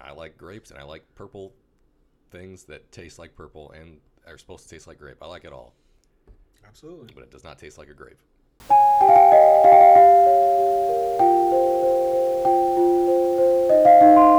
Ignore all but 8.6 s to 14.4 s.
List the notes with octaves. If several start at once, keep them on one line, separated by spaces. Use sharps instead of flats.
C#5 G#5
G4 G5
F5
G5
C#5 D#5
G4 F5
G5
F5
G4 F5
C#5
G4
A#4
F4 G5
C5
C5
C5
F4 G5
F4
C5
C5
D#4 D#5
F5
D#4 F5
C6